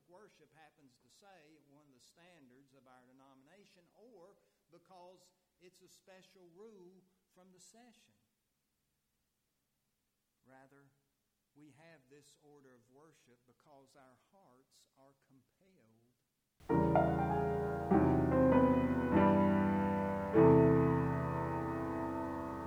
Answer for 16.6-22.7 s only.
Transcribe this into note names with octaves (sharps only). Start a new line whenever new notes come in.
E2 C#3 E3 G3 A#4 A#5
F5
F#5
G5
G#4 G#5
E2 C3 D#3 F#3 G4 G5
C4 C5
B3 B4
G2 E3 G3
E2 C3 E3 A3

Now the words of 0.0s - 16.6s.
worship happens to say, one of the standards of our denomination, or because it's a special rule from the session. Rather, we have this order of worship because our hearts are compelled